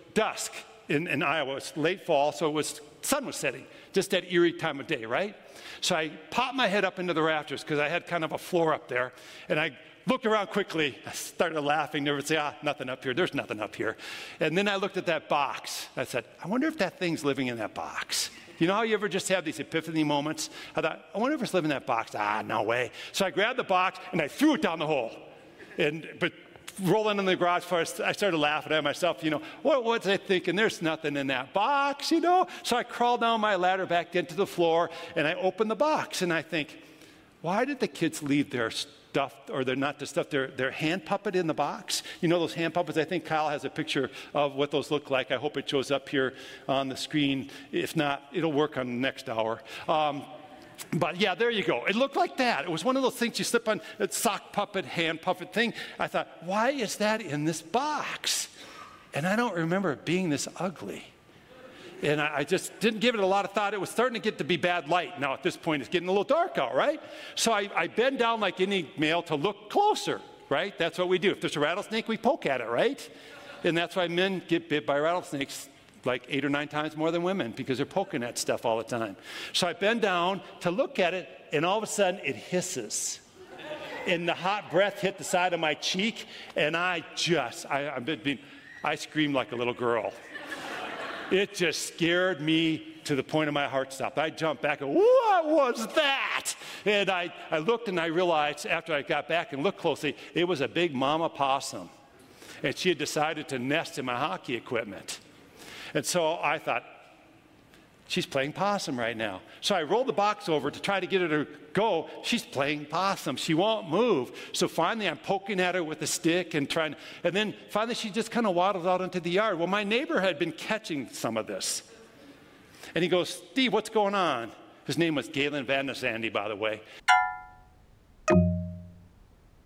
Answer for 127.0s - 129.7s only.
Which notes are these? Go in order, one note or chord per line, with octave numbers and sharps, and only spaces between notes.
F#5 G#5 B5 F6 A6 C7
F#2 F3 D#5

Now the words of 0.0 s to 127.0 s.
dusk in, in Iowa. It was late fall, so it was sun was setting, just that eerie time of day, right? So I popped my head up into the rafters because I had kind of a floor up there, and I looked around quickly. I started laughing nervously. Ah, nothing up here. There's nothing up here. And then I looked at that box. I said, I wonder if that thing's living in that box. You know how you ever just have these epiphany moments? I thought, I wonder if it's living in that box. Ah, no way. So I grabbed the box and I threw it down the hole. And, but rolling in the garage first, I started laughing at myself, you know, what was I thinking? There's nothing in that box, you know? So I crawled down my ladder back into the floor and I opened the box and I think, why did the kids leave their stuff, or they're not the stuff, their, their hand puppet in the box? You know those hand puppets? I think Kyle has a picture of what those look like. I hope it shows up here on the screen. If not, it'll work on the next hour. Um, but yeah, there you go. It looked like that. It was one of those things you slip on, a sock puppet, hand puppet thing. I thought, why is that in this box? And I don't remember it being this ugly. And I, I just didn't give it a lot of thought. It was starting to get to be bad light. Now, at this point, it's getting a little dark out, right? So I, I bend down like any male to look closer, right? That's what we do. If there's a rattlesnake, we poke at it, right? And that's why men get bit by rattlesnakes like eight or nine times more than women because they're poking at stuff all the time. So I bend down to look at it, and all of a sudden it hisses. And the hot breath hit the side of my cheek, and I just, I, I, I screamed like a little girl. It just scared me to the point of my heart stopped. I jumped back and, what was that? And I, I looked and I realized after I got back and looked closely, it was a big mama possum. And she had decided to nest in my hockey equipment. And so I thought, She's playing possum right now. So I rolled the box over to try to get her to go. She's playing possum. She won't move. So finally, I'm poking at her with a stick and trying. And then finally, she just kind of waddles out into the yard. Well, my neighbor had been catching some of this. And he goes, Steve, what's going on? His name was Galen Van der by the way.